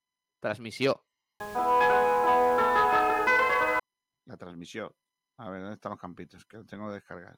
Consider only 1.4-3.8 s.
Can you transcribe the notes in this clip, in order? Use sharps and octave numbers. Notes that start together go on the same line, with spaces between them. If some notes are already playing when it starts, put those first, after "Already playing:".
Already playing: G#3 G#5
B3 E4
G#5
G#3 F#5
B3 E4
A3 A4
G#4
D#4 G#4
A4
A3 B4
B4
C#5
D#4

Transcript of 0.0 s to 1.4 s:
Transmisión.